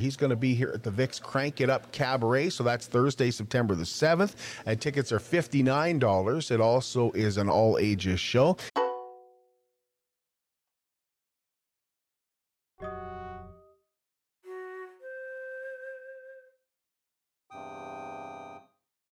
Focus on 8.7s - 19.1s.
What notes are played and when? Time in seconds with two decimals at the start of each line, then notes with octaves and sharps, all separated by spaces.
8.76 F#4 A4 B4
12.80 D#1 F2 F#3 F#4 G4 D#5 D#6
14.45 F#4
15.01 C5
17.51 E2 G2 C3 G5 D#6